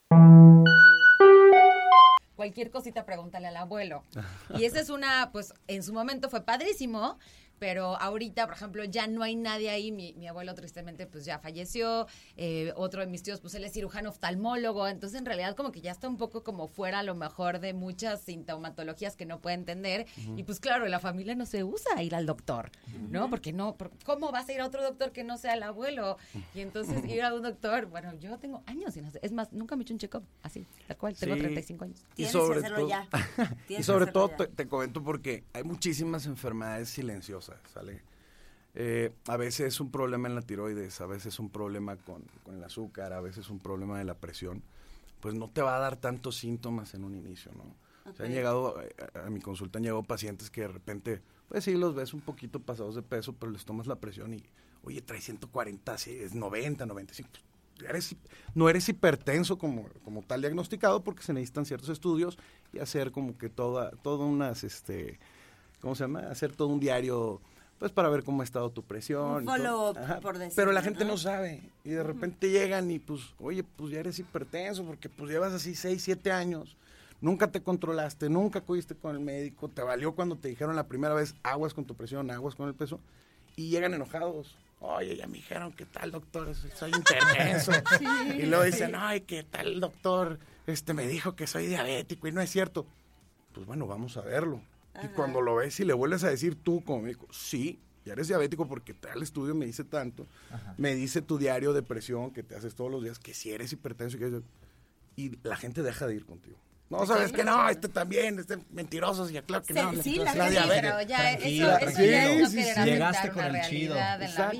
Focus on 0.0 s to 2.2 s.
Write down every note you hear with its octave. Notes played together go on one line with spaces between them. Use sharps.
E3
F#6
G4
F#5
C6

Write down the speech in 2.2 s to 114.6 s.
Cualquier cosita pregúntale al abuelo. Y esa es una, pues en su momento fue padrísimo pero ahorita, por ejemplo, ya no hay nadie ahí. Mi, mi abuelo tristemente pues ya falleció, eh, otro de mis tíos pues él es cirujano oftalmólogo, entonces en realidad como que ya está un poco como fuera a lo mejor de muchas sintomatologías que no puede entender y pues claro, la familia no se usa ir al doctor, ¿no? Porque no, por- ¿cómo vas a ir a otro doctor que no sea el abuelo? Y entonces ir a un doctor, bueno, yo tengo años sin hacer, es más, nunca me he hecho un check-up, así, tal cual, tengo Sí. 35 años. Y Tienes sobre que hacerlo todo, ya. y sobre todo te, ya. te comento porque hay muchísimas enfermedades silenciosas, ¿sale? Eh, a veces es un problema en la tiroides, a veces es un problema con, con el azúcar, a veces es un problema de la presión. Pues no te va a dar tantos síntomas en un inicio, ¿no? O sea, han llegado, eh, a, a mi consulta han llegado pacientes que de repente, pues sí, los ves un poquito pasados de peso, pero les tomas la presión y, oye, trae 140, sí, es 90, 95. Pues, eres- no eres hipertenso como, como tal diagnosticado porque se necesitan ciertos estudios y hacer como que toda, todas unas, este, ¿cómo se llama? Hacer todo un diario, pues para ver cómo ha estado tu presión. Un Ajá. por decirlo, Pero la gente ¿no? no sabe y de repente llegan y pues, oye, pues ya eres hipertenso porque pues llevas así 6, 7 años. Nunca te controlaste, nunca acudiste con el médico, te valió cuando te dijeron la primera vez aguas con tu presión, aguas con el peso, y llegan enojados. Oye, ya me dijeron que tal doctor, soy hipertenso. y luego dicen, ay, que tal doctor este, me dijo que soy diabético y no es cierto. Pues bueno, vamos a verlo. Y cuando lo ves y le vuelves a decir tú como médico, sí, ya eres diabético porque tal estudio me dice tanto, me dice tu diario de presión que te haces todos los días, que si eres hipertenso y que y la gente deja de ir contigo. No, sabes que no, este también, este mentiroso, sí, claro que Sí, no. sí, la, la la diabetes. pero ya Tranquila, eso, eso tranquila. ya es no Sí, sí, aceptar Llegaste con el chido. realidad en la Exacto.